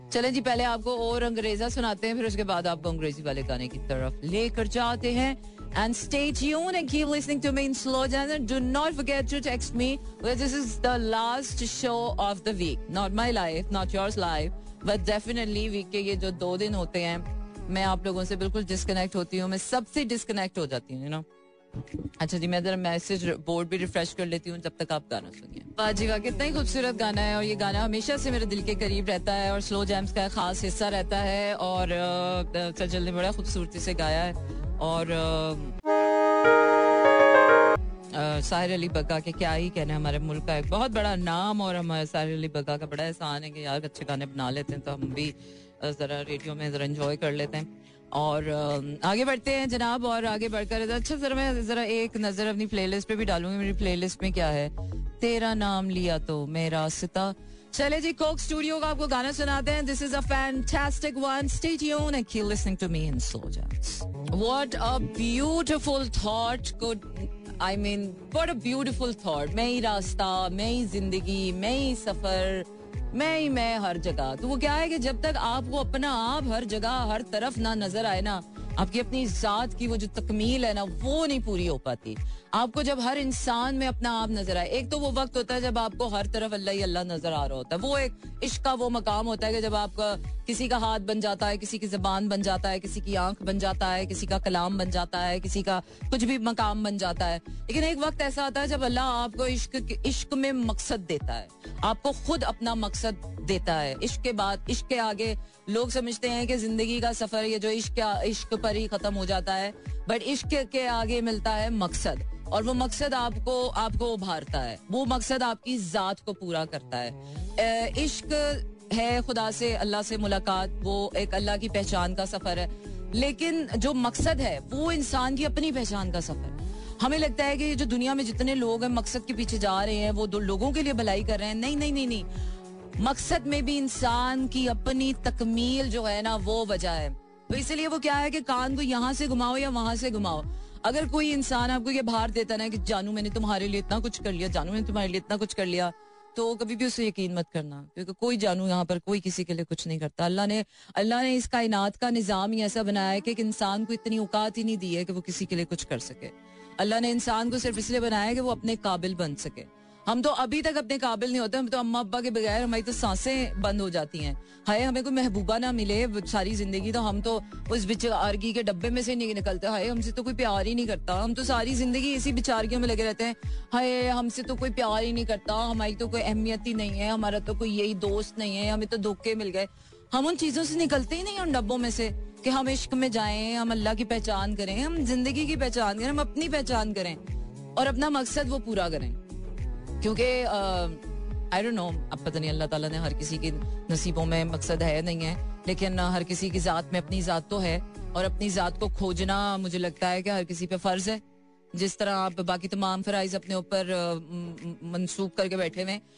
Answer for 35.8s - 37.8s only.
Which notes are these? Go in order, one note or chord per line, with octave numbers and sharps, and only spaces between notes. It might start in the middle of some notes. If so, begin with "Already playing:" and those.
D#4 G#4 D#5
A#4
C#5
C#5
C5
A#4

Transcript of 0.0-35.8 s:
चलें जी, पहले आपको और अंग्रेजा सुनाते हैं, फिर उसके बाद आपको अंग्रेज़ी वाले गाने की तरफ़ लेकर जाते हैं। And stay tune and keep listening to me slow genre do not forget to text me where this is the last show of the week not my life not yours life but definitely week के ये जो दो दिन होते हैं, मैं आप लोगों से बिल्कुल डिस्कनेक्ट होती हूँ, मैं सबसे डिस्कनेक्ट हो जाती हूँ यू नो अच्छा जी, मैं जरा मैसेज बोर्ड भी रिफ्रेश कर लेती हूँ जब तक आप गाना सुनिए। बाजी का कितना ही खूबसूरत गाना है और ये गाना हमेशा से मेरे दिल के करीब रहता है और स्लो जैम्स का खास हिस्सा रहता है और सजल ने बड़ा खूबसूरती से गाया है और